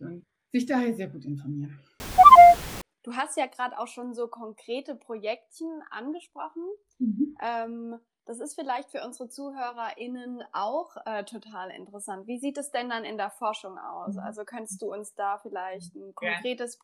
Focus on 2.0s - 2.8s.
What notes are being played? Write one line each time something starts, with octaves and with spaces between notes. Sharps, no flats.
F#5
D6
C6
F5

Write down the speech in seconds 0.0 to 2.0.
Und sich daher sehr gut informieren.